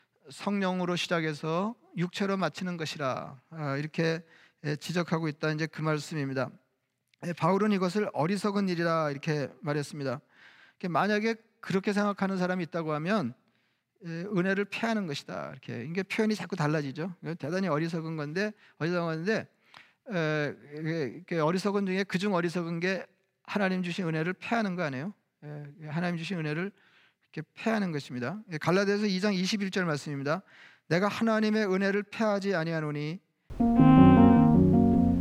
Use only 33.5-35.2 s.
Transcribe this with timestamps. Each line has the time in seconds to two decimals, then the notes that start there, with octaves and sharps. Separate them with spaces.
33.60 A#3
33.78 D#3 C4
33.98 F#2
34.17 A#3
34.36 D#3
34.55 F#2
34.73 A#3
34.93 F2